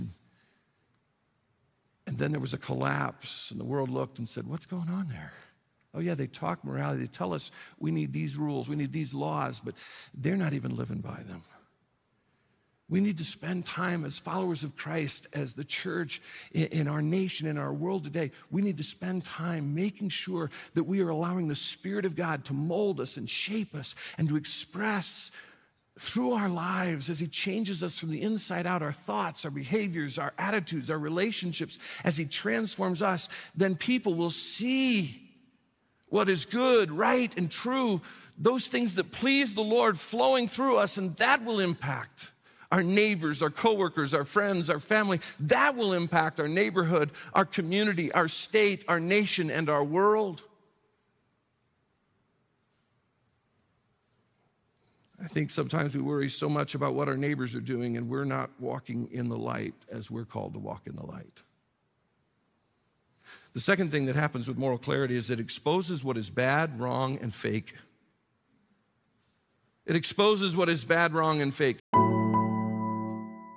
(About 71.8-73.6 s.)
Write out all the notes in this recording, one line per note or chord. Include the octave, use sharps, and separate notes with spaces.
A2 F#3 A3 B5
B5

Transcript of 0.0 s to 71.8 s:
And, and then there was a collapse, and the world looked and said, What's going on there? Oh, yeah, they talk morality. They tell us we need these rules, we need these laws, but they're not even living by them. We need to spend time as followers of Christ, as the church in our nation, in our world today. We need to spend time making sure that we are allowing the Spirit of God to mold us and shape us and to express through our lives as He changes us from the inside out, our thoughts, our behaviors, our attitudes, our relationships, as He transforms us, then people will see what is good, right, and true, those things that please the Lord flowing through us, and that will impact our neighbors, our coworkers, our friends, our family. That will impact our neighborhood, our community, our state, our nation, and our world. I think sometimes we worry so much about what our neighbors are doing, and we're not walking in the light as we're called to walk in the light. The second thing that happens with moral clarity is it exposes what is bad, wrong, and fake. It exposes what is bad, wrong, and fake.